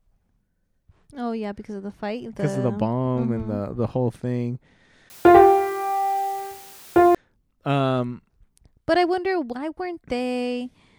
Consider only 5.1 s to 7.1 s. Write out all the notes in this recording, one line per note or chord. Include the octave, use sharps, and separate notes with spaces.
F4
G4
F4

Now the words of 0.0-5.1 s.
Oh yeah, because of the fight. because of the bomb and Mhm. the the whole thing.